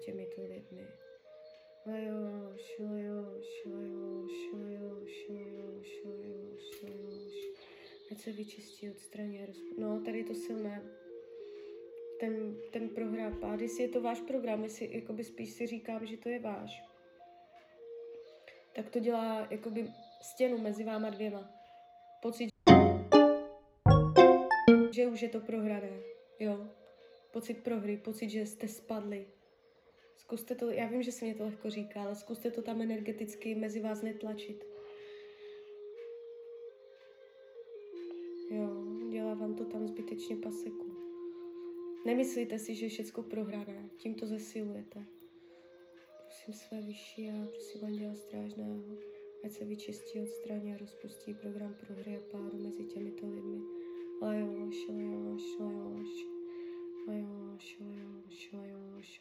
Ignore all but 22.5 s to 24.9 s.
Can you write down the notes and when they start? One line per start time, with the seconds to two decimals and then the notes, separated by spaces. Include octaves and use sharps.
22.67 F#2 C3 G#3 D#4 F4 F#4
23.12 D4 G#4 D5
23.86 G#1 D#2 C#5
24.16 C4 F4 F#4 C5
24.51 A5
24.68 A#3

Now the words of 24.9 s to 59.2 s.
že už je to prohrané, jo. Pocit prohry, pocit, že jste spadli. Zkuste to, já vím, že se mě to lehko říká, ale zkuste to tam energeticky mezi vás netlačit. vám to tam zbytečně paseku. Nemyslíte si, že je všechno prohrané, tím to zesilujete. Prosím své vyšší a prosím Anděla Strážného, ať se vyčistí, od strany a rozpustí program prohry a pádu mezi těmito lidmi. Lajoš, lajoš, lajoš. Lajoš, lajoš, lajoš,